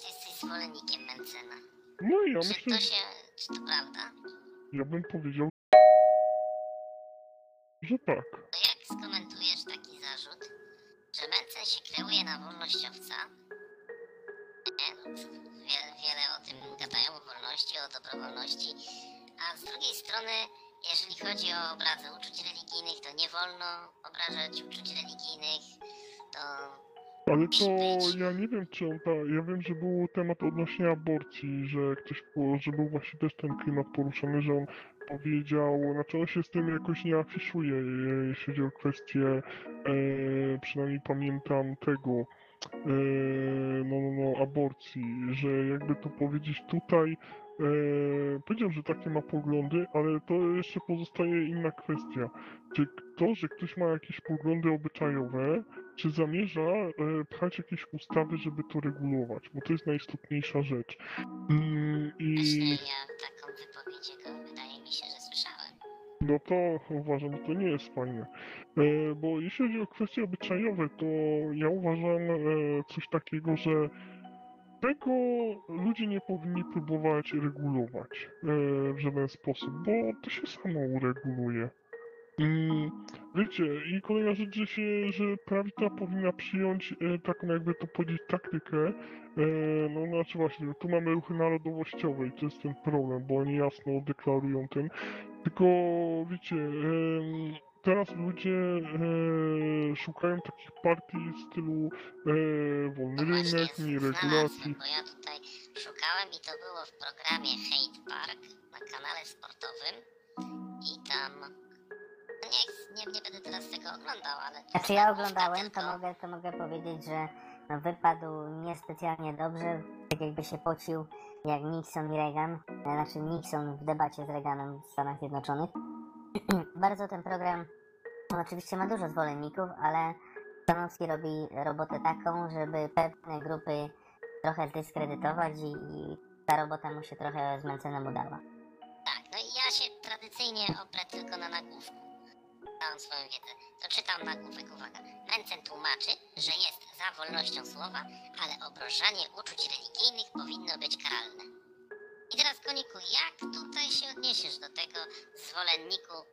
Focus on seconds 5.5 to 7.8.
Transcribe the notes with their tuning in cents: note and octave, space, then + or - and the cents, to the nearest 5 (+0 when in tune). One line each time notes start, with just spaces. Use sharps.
D#5 +0 F#5 -5